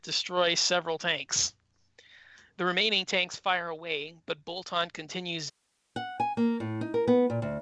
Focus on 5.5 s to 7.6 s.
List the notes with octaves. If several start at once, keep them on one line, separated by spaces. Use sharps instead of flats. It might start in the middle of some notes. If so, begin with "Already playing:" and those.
F#5
G#5
A#3
A2
D#4
A#4
B3
A#2
D2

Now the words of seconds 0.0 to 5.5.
destroys several tanks. The remaining tanks fire away, but Bolton continues